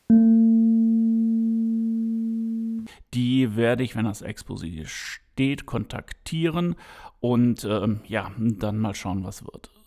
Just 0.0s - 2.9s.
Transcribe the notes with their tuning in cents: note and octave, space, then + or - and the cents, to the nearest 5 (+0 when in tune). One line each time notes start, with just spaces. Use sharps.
A3 +45